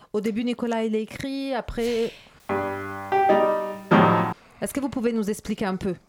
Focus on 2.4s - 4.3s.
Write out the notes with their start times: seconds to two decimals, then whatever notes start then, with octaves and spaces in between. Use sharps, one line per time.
2.49 G2
3.12 G4
3.29 G3 D#4
3.91 F#2 A2 D#3 F3 G3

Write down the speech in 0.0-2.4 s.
Au début, Nicolas il a écrit. Après,